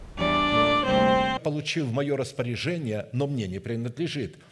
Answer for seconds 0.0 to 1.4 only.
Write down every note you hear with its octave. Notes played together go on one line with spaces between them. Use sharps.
E2 E3 G3 D4 D5
A#2 A3
D2 C3 G3 A#3 C4 C5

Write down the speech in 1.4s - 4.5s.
получил в мое распоряжение, но мне не принадлежит.